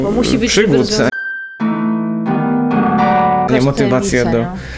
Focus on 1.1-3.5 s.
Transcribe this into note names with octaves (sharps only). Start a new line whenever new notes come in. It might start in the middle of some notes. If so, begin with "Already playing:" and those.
G6
E3 A3 D#4
D#3 G3 B3
D2 G#2 F#3 A3 D4 D#6
D5 F#5 A#5 B5 D6